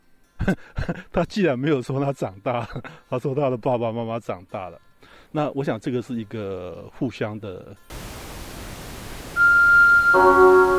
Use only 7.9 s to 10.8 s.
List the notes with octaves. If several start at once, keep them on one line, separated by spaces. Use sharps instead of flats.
F6
F#3 C#4 F#4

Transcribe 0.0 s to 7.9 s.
”他既然没有说他长大，他说他的爸爸妈妈长大了。那我想这个是一个互相的